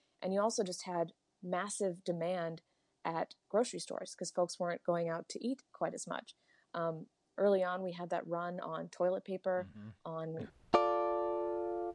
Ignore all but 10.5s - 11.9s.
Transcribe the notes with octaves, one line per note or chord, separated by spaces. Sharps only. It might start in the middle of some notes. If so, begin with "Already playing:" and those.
F4 A4 D5